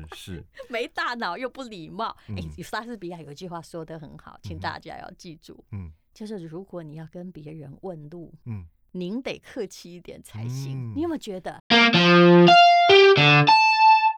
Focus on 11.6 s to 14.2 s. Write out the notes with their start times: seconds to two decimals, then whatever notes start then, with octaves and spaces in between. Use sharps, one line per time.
11.72 A#3
11.95 F3
12.48 F5
12.89 G4
13.17 D3
13.49 A5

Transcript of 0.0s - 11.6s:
是， 没大脑又不礼貌。哎，莎士比亚有句话说的很好，请大家要记住，嗯，就是如果你要跟别人问路，嗯。”您得客气一点才行，你有没有觉得？